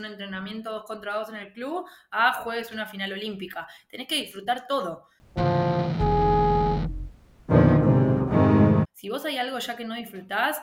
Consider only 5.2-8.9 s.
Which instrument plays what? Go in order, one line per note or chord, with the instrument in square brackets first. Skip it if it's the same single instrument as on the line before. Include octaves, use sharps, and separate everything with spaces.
[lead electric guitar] D2 E3 [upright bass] G#2 C#3 [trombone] F3
[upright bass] F1 B1 [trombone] G#4
[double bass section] E2 A#2 D3 D#3 F3
B1 G#2 C3
F2 G#2 C3 D#3 G#3 A3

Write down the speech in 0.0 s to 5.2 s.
entrenamiento dos contra dos en el club, a jueves una final olímpica. Tenés que disfrutar todo.